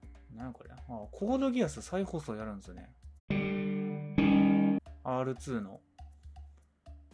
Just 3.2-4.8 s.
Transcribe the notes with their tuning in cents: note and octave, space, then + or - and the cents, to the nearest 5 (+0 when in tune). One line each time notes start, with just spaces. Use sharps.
D3 +30 G3 +0
D#3 +0 G3 +35 C#4 +5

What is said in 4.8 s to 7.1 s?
R2 の。